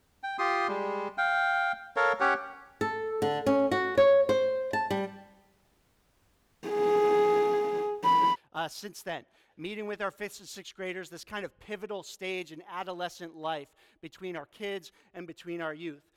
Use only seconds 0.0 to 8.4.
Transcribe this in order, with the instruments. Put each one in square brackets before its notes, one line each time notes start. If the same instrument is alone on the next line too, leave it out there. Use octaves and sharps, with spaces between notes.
[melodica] G5
F4 G4 C6 D#6
G3 G#3
F5 G5
A4 A#4 C#5 F5
C#4 G4 C#5 F#5
[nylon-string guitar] A4
D3
C#4
F#4
C#5
C5
A5
G3
[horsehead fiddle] G#4
B5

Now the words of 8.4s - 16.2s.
uh, since then, meeting with our fifth and sixth graders, this kind of pivotal stage in adolescent life between our kids and between our youth.